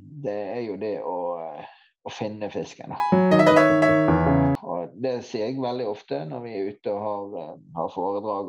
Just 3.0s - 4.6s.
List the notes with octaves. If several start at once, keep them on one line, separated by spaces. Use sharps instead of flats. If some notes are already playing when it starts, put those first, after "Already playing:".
Already playing: G#5 B5
F#3
D#3 D#5
E5
D#3 B4 D#5
C#5 E5
D#3
C#5 E5
D#3
E2
C#3